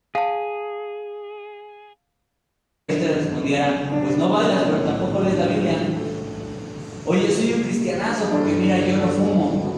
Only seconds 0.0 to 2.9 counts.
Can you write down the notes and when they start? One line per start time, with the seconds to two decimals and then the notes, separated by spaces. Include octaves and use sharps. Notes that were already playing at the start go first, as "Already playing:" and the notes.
0.15 G#4 F5 A5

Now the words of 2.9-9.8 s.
Dios te respondiera, pues no bailas, pero tampoco lees la Biblia. Oye, soy un cristianazo porque mira, yo no fumo.